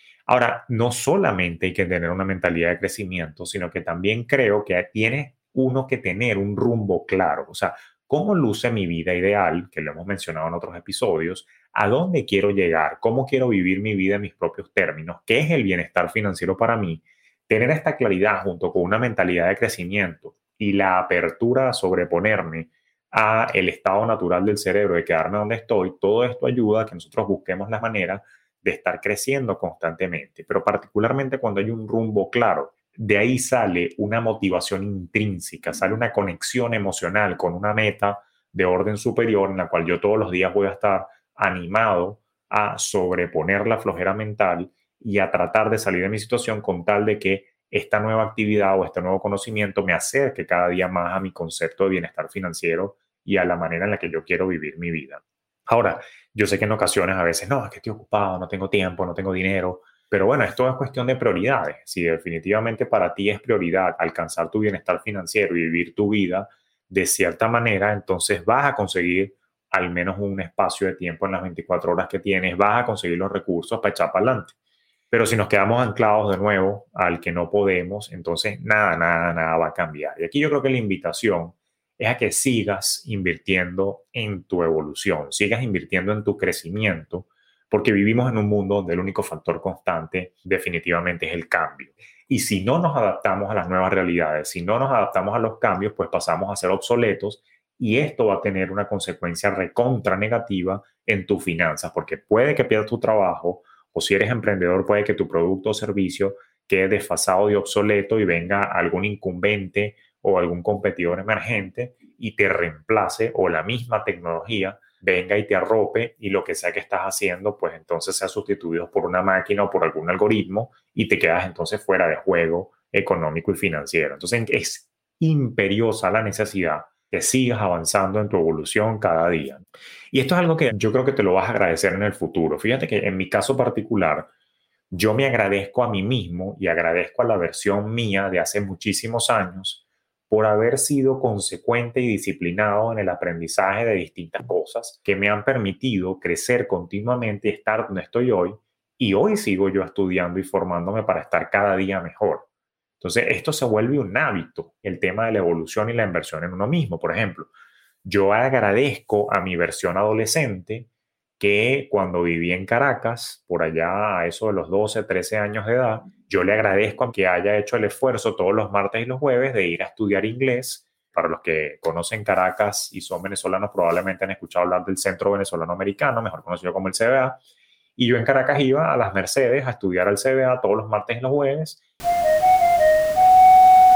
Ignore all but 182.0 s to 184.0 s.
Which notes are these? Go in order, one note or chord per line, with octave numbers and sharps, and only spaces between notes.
F5
D#5
F#5
F5
D#5
F#5